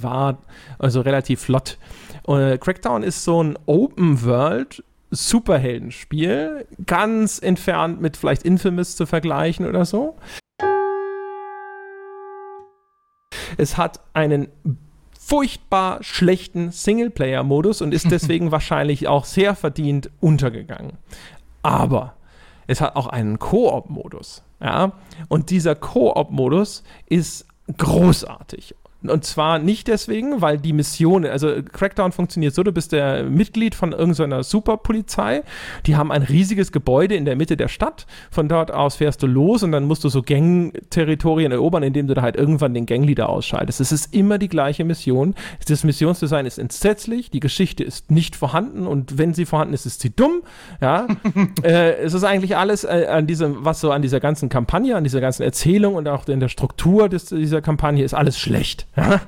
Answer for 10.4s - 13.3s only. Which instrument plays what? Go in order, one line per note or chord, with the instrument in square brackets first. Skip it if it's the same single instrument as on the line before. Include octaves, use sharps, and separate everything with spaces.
[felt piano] G4 G#5